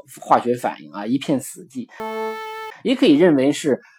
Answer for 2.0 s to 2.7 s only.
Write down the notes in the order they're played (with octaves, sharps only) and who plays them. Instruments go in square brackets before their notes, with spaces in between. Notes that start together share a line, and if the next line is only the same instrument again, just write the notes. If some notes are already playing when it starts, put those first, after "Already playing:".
Already playing: [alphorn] A3 [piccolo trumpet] A4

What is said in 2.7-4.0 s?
也可以认为是